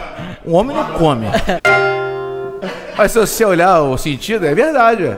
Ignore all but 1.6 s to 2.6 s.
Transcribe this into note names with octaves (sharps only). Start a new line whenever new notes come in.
C3 F4 D#5 F5 G5